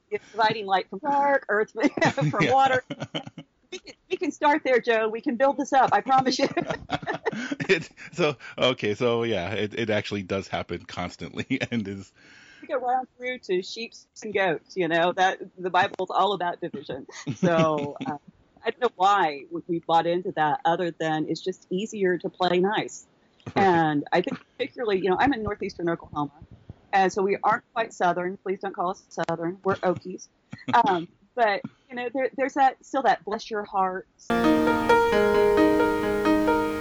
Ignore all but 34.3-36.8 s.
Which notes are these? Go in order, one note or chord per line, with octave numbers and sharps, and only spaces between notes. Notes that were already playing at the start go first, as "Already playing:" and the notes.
Already playing: F3 A#3 A#4
D#4
A#4
A#4
G#3
G#3
D#4
A#4
G#3
D#4
A#4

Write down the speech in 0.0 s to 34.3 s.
It's dividing light from dark, earth from yeah. water. we can, we can start there, Joe. We can build this up. I promise you. it, so okay, so yeah, it, it actually does happen constantly, and is we go right through to sheep and goats. You know that the Bible's all about division. So uh, I don't know why we bought into that, other than it's just easier to play nice. And I think particularly, you know, I'm in northeastern Oklahoma, and so we aren't quite southern. Please don't call us southern. We're Okies. Um, but you know, there, there's that still that bless your heart,